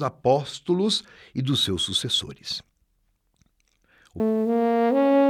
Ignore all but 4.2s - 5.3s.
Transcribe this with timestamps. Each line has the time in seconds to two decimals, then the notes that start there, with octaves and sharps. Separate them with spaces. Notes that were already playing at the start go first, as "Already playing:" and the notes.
Already playing: A3
4.46 A#3
4.93 C#4